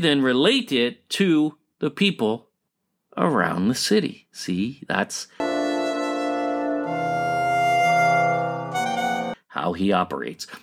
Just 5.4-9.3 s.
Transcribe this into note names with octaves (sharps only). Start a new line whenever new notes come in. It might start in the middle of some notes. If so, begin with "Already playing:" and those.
Already playing: A#2 F3 A3 D4 F4 E5
A#2 F3 A3 D4 F4
E2 C3 E3 F5
E2 C3 E3
E2 C3 F3 A#3 F#5
G5
F#5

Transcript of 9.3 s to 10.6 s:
how he operates.